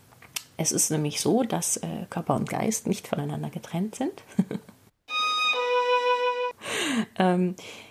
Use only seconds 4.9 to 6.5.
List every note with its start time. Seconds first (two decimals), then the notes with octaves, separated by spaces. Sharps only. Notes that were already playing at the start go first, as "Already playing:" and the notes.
5.11 D#6
5.57 B4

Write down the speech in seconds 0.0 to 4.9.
Es ist nämlich so, dass äh, Körper und Geist nicht voneinander getrennt sind.